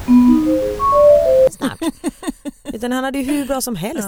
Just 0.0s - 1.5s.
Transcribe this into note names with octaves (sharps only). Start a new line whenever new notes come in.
B3
D#4
C5
G#4
C#6
D5
E5
C5